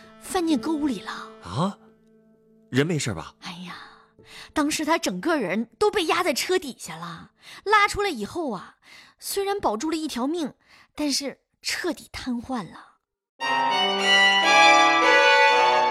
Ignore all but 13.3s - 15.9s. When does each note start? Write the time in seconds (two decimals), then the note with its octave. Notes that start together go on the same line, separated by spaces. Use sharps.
13.41 E2 C#3 C4 A#5
13.70 G3 F#5
13.99 B5 F6
14.42 D3 E4 G#5 D6
15.02 B4 C#5 A5
15.50 B2 D#3